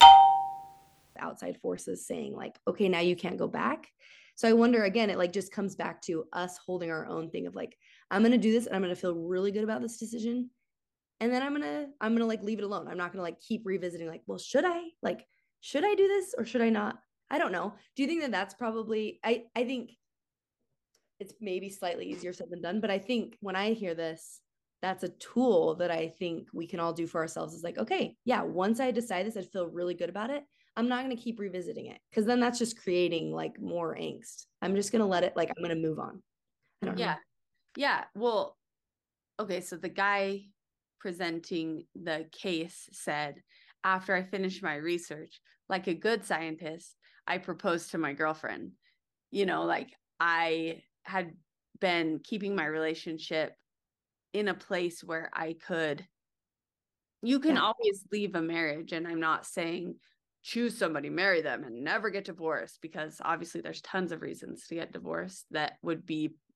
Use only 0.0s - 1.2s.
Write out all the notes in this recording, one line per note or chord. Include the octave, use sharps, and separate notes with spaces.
G5 A#5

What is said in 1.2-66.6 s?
outside forces saying like okay now you can't go back. So i wonder again it like just comes back to us holding our own thing of like i'm gonna do this and i'm gonna feel really good about this decision and then i'm gonna i'm gonna like leave it alone. I'm not gonna like keep revisiting like well should i? Like should i do this or should i not I don't know. Do you think that that's probably I I think it's maybe slightly easier said than done, but I think when I hear this, that's a tool that I think we can all do for ourselves is like, okay, yeah, once I decide this, I feel really good about it. I'm not going to keep revisiting it because then that's just creating like more angst. I'm just going to let it, like, I'm going to move on. Yeah. know. Yeah. Well, okay. So the guy presenting the case said, after I finished my research, like a good scientist, I proposed to my girlfriend. You know, like I had been keeping my relationship in a place where I could. You can yeah. always leave a marriage, and I'm not saying choose somebody, marry them, and never get divorced because obviously there's tons of reasons to get divorced that would be